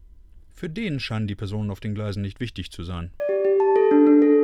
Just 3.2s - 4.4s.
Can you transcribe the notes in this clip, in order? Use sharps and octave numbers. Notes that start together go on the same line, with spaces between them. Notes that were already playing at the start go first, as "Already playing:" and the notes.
Already playing: D5
G4
G4
A5
A4
D4
D4
A4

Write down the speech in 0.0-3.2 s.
Für den scheinen die Personen auf den Gleisen nicht wichtig zu sein.